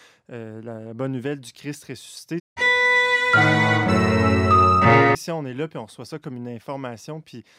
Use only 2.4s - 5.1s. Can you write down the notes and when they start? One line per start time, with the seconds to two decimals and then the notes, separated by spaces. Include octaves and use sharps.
2.58 B4
3.33 A2 D#3 F#5 F6
3.85 F#2 A2 E6
4.51 D#6
4.81 A#2 C#3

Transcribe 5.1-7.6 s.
Si on est là puis on reçoit ça comme une information, puis